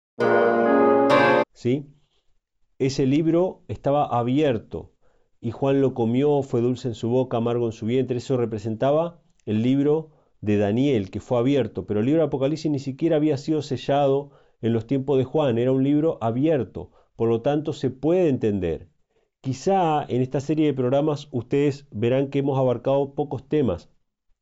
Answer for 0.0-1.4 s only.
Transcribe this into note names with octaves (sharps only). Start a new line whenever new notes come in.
A#1 G2 A#2 G#3 A#4
C3 C#4 G#4
A#2 C#3 G3 C4 D4 G#4 C5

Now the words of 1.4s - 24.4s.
¿Sí? Ese libro estaba abierto y Juan lo comió, fue dulce en su boca, amargo en su vientre. Eso representaba el libro de Daniel que fue abierto, pero el libro de Apocalipsis ni siquiera había sido sellado en los tiempos de Juan, era un libro abierto, por lo tanto se puede entender. Quizá en esta serie de programas ustedes verán que hemos abarcado pocos temas,